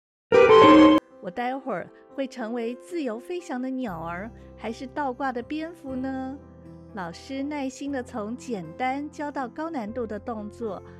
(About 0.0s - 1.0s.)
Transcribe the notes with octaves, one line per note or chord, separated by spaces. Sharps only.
G4 A#4 B4
A4 C6
D#4 C5 C#5